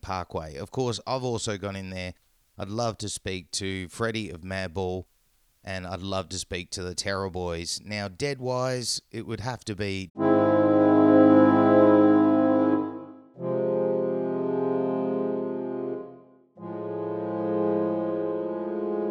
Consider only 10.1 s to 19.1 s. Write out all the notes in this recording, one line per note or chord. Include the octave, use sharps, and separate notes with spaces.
G#2 D#3 G#3 C4 E4
C3 F3 G#3
A2 F3 G#3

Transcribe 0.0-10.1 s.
Parkway. Of course, I've also gone in there. I'd love to speak to Freddie of Madball and I'd love to speak to the Terror Boys. Now, dead wise, it would have to be